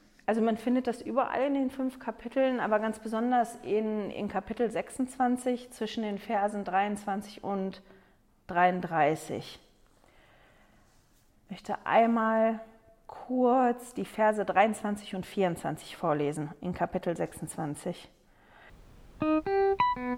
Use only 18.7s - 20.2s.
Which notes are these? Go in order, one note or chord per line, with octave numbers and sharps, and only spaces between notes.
D#4
G4
B5
B3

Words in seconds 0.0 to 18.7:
also man findet das überall in den fünf Kapiteln, aber ganz besonders in, in Kapitel 26 zwischen den Versen 23 und 33. Ich möchte einmal kurz die Verse 23 und 24 vorlesen in Kapitel 26.